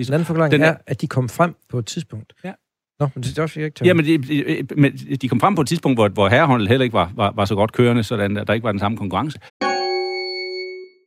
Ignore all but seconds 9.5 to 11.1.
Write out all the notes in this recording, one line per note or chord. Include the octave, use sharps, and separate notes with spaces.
F#4 C#5 G5 G#5 C#7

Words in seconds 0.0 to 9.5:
Den anden forklaring den er, er, at de kom frem på et tidspunkt. Ja. Nå, men det er også ikke Ja, men de, men de kom frem på et tidspunkt, hvor, hvor herreholdet heller ikke var, var, var så godt kørende, så der ikke var den samme konkurrence.